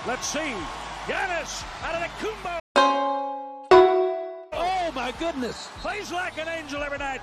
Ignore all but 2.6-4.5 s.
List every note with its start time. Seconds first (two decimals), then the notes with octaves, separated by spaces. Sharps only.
2.76 C#4 C5
3.71 E4 F#4 F#5